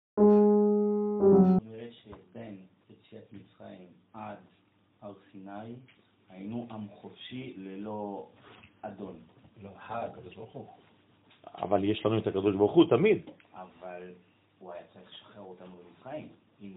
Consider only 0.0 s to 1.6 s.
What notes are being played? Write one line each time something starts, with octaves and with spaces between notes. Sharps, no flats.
G#3
G3
F#3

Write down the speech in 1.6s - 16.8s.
אומרת שבין יציאת מצרים עד הר סיני היינו עם חופשי ללא אדון. לא, הקדוש ברוך הוא. אבל יש לנו את הקדוש ברוך הוא תמיד. אבל הוא היה צריך לשחרר אותנו במצרים. אם